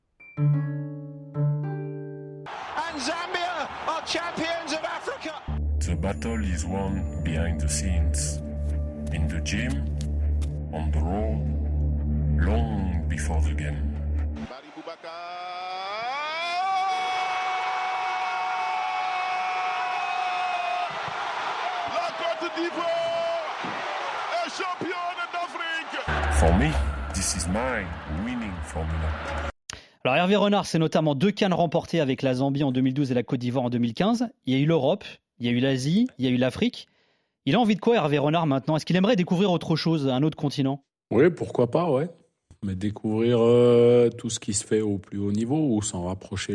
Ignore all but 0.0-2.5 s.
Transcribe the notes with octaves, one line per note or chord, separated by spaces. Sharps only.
D7
D3
C#4
D3
G4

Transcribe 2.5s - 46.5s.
And Zambia are champions of Africa. The battle is won behind the scenes, in the gym, on the road, long before the game. La Côte d'Ivoire est championne d'Afrique. For me, this is my winning formula. Alors Hervé Renard, c'est notamment deux cannes remportées avec la Zambie en 2012 et la Côte d'Ivoire en 2015. Il y a eu l'Europe, il y a eu l'Asie, il y a eu l'Afrique. Il a envie de quoi Hervé Renard maintenant? Est-ce qu'il aimerait découvrir autre chose, un autre continent? Oui, pourquoi pas, ouais. Mais découvrir euh, tout ce qui se fait au plus haut niveau ou s'en rapprocher